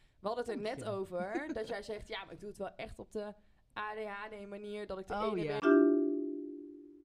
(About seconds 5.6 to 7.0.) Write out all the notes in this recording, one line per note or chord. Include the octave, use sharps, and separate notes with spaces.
D4 E4 F4 G4 E5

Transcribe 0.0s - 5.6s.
We hadden het er net over, dat jij zegt, ja, maar ik doe het wel echt op de ADHD-manier, dat ik de Oh, ene ja.